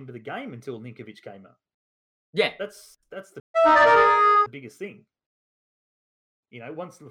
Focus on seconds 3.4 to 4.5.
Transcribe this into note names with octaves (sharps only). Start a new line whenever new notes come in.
E5
D#4
D5
A#4
G#4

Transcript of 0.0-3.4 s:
into the game until Ninkovic came up. Yeah. That's that's the